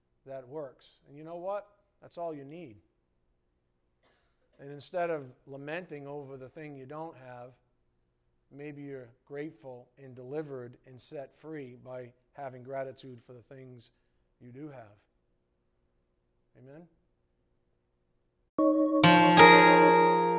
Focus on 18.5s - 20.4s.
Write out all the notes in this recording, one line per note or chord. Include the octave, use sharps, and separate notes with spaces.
D#4 C#5
F3
G#4 A#4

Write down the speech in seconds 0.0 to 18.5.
that works. And you know what? That's all you need. And instead of lamenting over the thing you don't have, maybe you're grateful and delivered and set free by having gratitude for the things you do have. Amen?